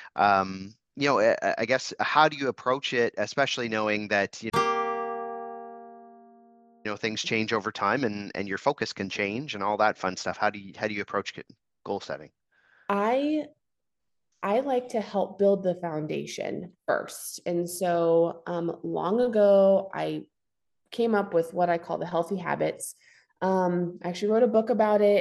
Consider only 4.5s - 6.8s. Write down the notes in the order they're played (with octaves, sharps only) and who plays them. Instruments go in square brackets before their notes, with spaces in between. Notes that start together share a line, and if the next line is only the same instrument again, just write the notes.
[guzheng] A#3 G4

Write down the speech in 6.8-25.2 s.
know, things change over time and and your focus can change and all that fun stuff. How do you how do you approach goal setting? I I like to help build the foundation first. And so um, long ago, I came up with what I call the healthy habits. Um, I actually wrote a book about it.